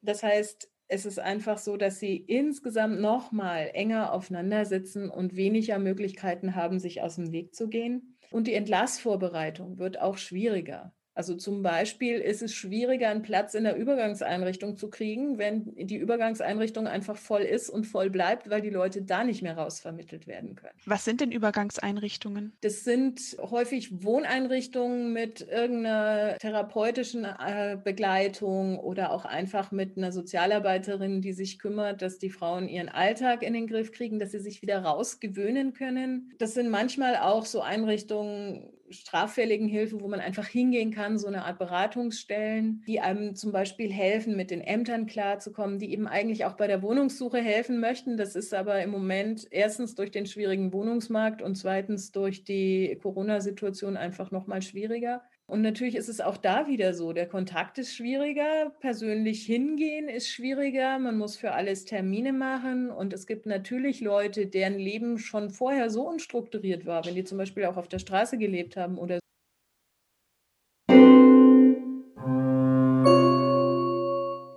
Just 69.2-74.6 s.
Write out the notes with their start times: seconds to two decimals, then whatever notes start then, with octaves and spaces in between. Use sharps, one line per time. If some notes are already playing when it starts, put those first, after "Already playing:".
70.89 C4 D4 F#4 A4 B4 C5
72.20 C3
73.04 F4 C#5 C#6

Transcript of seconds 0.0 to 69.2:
Das heißt, es ist einfach so, dass sie insgesamt noch mal enger aufeinander sitzen und weniger Möglichkeiten haben, sich aus dem Weg zu gehen. Und die Entlassvorbereitung wird auch schwieriger. Also zum Beispiel ist es schwieriger, einen Platz in der Übergangseinrichtung zu kriegen, wenn die Übergangseinrichtung einfach voll ist und voll bleibt, weil die Leute da nicht mehr rausvermittelt werden können. Was sind denn Übergangseinrichtungen? Das sind häufig Wohneinrichtungen mit irgendeiner therapeutischen äh, Begleitung oder auch einfach mit einer Sozialarbeiterin, die sich kümmert, dass die Frauen ihren Alltag in den Griff kriegen, dass sie sich wieder rausgewöhnen können. Das sind manchmal auch so Einrichtungen, straffälligen Hilfe, wo man einfach hingehen kann, so eine Art Beratungsstellen, die einem zum Beispiel helfen, mit den Ämtern klarzukommen, die eben eigentlich auch bei der Wohnungssuche helfen möchten. Das ist aber im Moment erstens durch den schwierigen Wohnungsmarkt und zweitens durch die Corona-Situation einfach noch mal schwieriger. Und natürlich ist es auch da wieder so, der Kontakt ist schwieriger, persönlich hingehen ist schwieriger, man muss für alles Termine machen und es gibt natürlich Leute, deren Leben schon vorher so unstrukturiert war, wenn die zum Beispiel auch auf der Straße gelebt haben oder